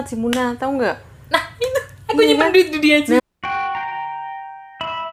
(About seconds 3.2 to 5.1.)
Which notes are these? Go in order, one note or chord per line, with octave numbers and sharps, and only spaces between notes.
F#4 G5
G5 A#5
E5 B5